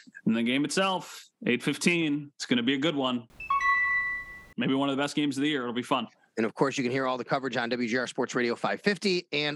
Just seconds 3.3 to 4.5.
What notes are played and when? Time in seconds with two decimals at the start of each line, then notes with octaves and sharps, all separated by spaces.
3.40 E7
3.50 C#6
3.60 B6